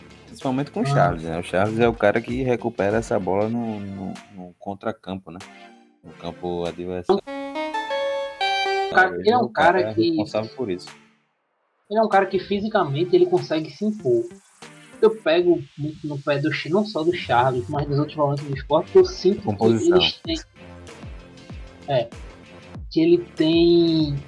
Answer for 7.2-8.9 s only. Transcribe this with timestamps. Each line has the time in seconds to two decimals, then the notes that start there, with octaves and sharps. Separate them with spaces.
7.27 C#4
7.55 D#4
7.74 A5
7.90 C#5
8.41 G5
8.66 G4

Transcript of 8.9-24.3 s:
Um cara, ele é um cara, cara que responsável por isso. Ele é um cara que fisicamente ele consegue se impor. Eu pego muito no pé do não só do Charles, mas dos outros volantes do esporte, que eu sinto Composição. que eles têm. É. Que ele tem.